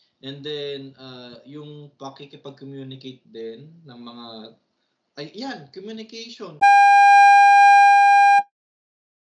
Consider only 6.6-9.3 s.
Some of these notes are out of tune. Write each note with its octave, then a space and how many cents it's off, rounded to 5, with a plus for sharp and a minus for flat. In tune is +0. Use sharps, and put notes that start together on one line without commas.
G5 +45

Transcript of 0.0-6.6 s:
And then, ah, yung pakikipag-communicate din ng mga, ay, yan, communication.